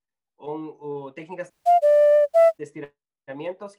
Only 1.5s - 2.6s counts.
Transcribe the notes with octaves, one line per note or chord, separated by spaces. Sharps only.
F5
D5
E5